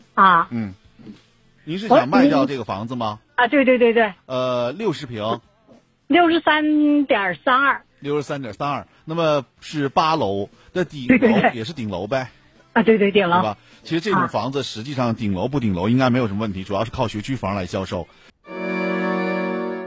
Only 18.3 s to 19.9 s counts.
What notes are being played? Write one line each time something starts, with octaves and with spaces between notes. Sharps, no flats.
F#3 A#3 E4 A#4 C#5 D5